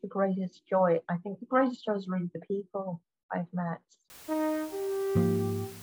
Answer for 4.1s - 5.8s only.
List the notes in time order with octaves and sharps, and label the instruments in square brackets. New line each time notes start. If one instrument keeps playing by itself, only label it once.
[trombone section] D#4
G4
[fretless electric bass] G#2 F3 A#3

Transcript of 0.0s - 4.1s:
the greatest joy. I think the greatest joy is really the people I've met